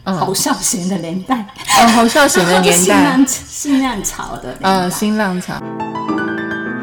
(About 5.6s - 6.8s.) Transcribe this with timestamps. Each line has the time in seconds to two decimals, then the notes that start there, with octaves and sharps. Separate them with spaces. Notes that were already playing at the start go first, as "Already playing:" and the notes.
Already playing: C3 E3 A3
5.80 A5
5.95 B5
6.08 A2 E3 G3 D6
6.18 F#6
6.28 G6
6.38 A6
6.51 G6
6.66 B2 A3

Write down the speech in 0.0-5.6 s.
侯孝贤的年代，哦，侯孝贤的年代 新代，浪新浪潮的新浪潮。